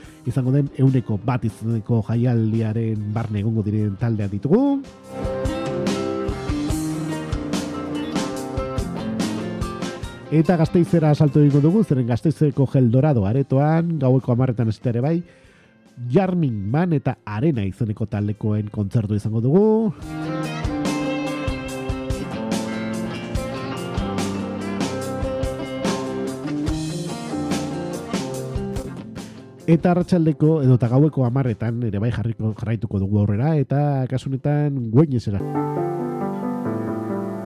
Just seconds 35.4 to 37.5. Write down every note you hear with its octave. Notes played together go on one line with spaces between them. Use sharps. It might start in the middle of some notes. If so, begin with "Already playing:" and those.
Already playing: D3 B3 G4
D3 A4
F3
B3
G3
B3
A2
A2
G3